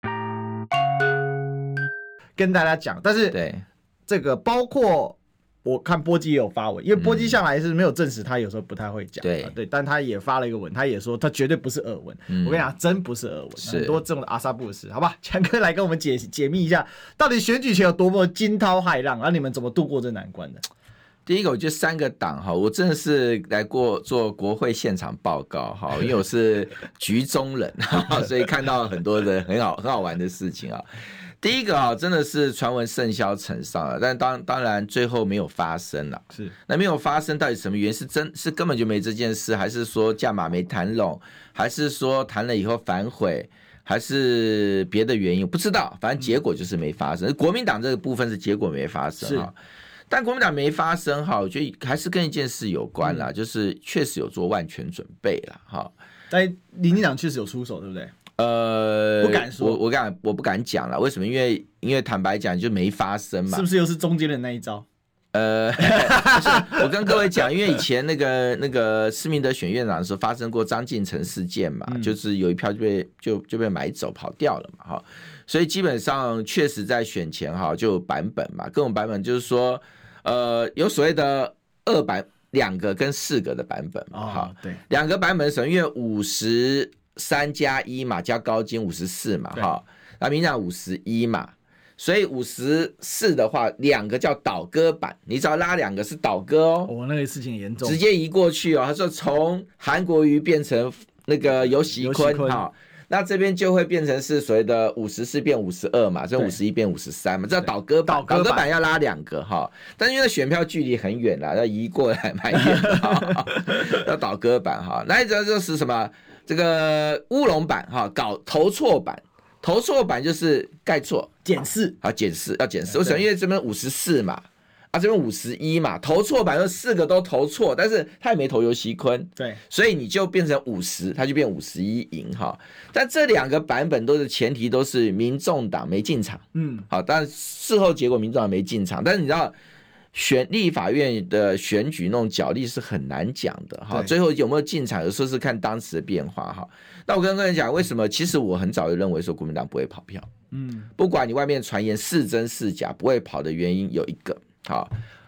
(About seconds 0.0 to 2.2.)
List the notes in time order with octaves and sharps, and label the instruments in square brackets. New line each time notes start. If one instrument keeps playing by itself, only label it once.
[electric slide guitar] A2 G4 A#5
[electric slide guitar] C#3 F#5 [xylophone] F5 C#6 F7
[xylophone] G#4 F#6
G6